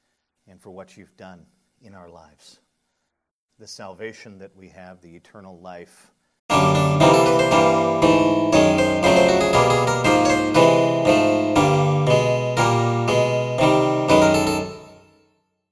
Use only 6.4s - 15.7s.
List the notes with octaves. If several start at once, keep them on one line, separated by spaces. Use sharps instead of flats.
F#2 D3 G3 A#3 D4
D4
C3 E3 G3 A#3 D#4
A4
B4
C5
G2 E3 G3 A#3
G#2 E3 A3
F#2 D#3 G#3 C#5
C5
F2 C#3 F#3 A3 C5
C5
F#4
G#4
B2 G3 A#3 G#4
G#4
A#4
G#2 F3 A#3 C5
C#5
C5
C3 E3 G#3 B4
G#2 F3 A3
G2 D3 G3 A#3
B2 G#3
A#2 G3 A#3 A#4
B2 G#3
C3 D#3 G3
F#2 D#3 G#3 B4
A#4
A4
A4